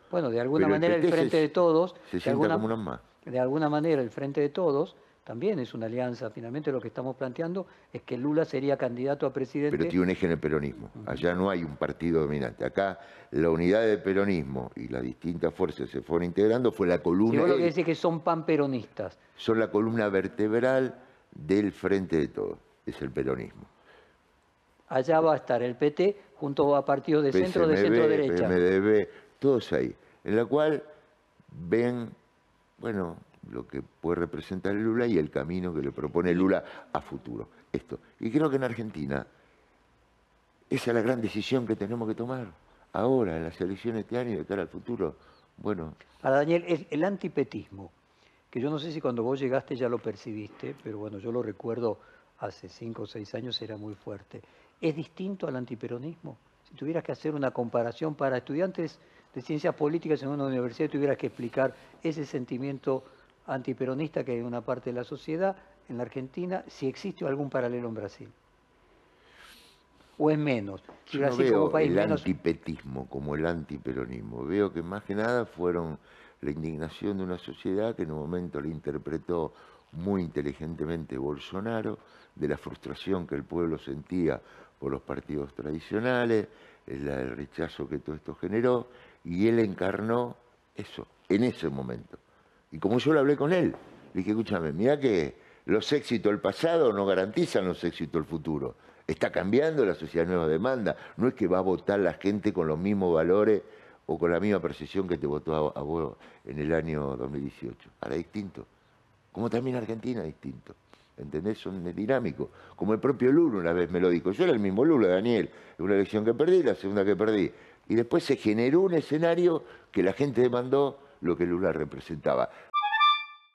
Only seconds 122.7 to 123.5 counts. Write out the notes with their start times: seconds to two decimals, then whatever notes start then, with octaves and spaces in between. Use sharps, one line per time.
122.74 D6
122.82 G#5
122.91 A5
122.99 D6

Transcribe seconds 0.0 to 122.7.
Bueno, de alguna manera el, Frente de Todos. Se sienta como uno más. De alguna manera el Frente de Todos también es una alianza. Finalmente lo que estamos planteando es que Lula sería candidato a presidente. Pero tiene un eje en el peronismo. Allá no hay un partido dominante. Acá la unidad del peronismo y las distintas fuerzas se fueron integrando fue la columna. Sí, lo que dice que son panperonistas. Son la columna vertebral del frente de todos. Es el peronismo. Allá va a estar el PT junto a partidos de centro de centro derecha. PMDB, todos ahí. En la cual ven, bueno, lo que puede representar Lula y el camino que le propone Lula a futuro. Esto. Y creo que en Argentina esa es la gran decisión que tenemos que tomar ahora, en las elecciones este año y de cara al futuro. Bueno. Para Daniel, el, el antipetismo, que yo no sé si cuando vos llegaste ya lo percibiste, pero bueno, yo lo recuerdo hace cinco o seis años, era muy fuerte. ¿Es distinto al antiperonismo? Si tuvieras que hacer una comparación para estudiantes de ciencias políticas en una universidad, tuvieras que explicar ese sentimiento antiperonista que hay en una parte de la sociedad en la Argentina, si existe algún paralelo en Brasil. ¿O es menos? Si Yo no veo el antipetismo como el antiperonismo. Veo que más que nada fueron la indignación de una sociedad que en un momento le interpretó muy inteligentemente Bolsonaro, de la frustración que el pueblo sentía por los partidos tradicionales, el rechazo que todo esto generó, y él encarnó eso, en ese momento. Y como yo lo hablé con él, le dije, escúchame, mira que los éxitos del pasado no garantizan los éxitos del futuro. Está cambiando, la sociedad nueva demanda. No es que va a votar la gente con los mismos valores o con la misma percepción que te votó a, vos en el año 2018. Ahora distinto. Como también Argentina distinto. ¿Entendés? Son dinámicos. Como el propio Lula una vez me lo dijo. Yo era el mismo Lula, Daniel. Una elección que perdí, la segunda que perdí. Y después se generó un escenario que la gente demandó lo que Lula representaba.